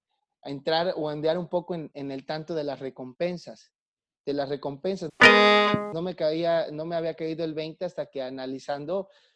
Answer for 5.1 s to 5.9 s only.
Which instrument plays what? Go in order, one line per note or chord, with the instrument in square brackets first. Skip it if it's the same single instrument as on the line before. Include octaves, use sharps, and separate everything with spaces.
[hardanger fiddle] G#3 [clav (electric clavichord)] B3 A#4 D#5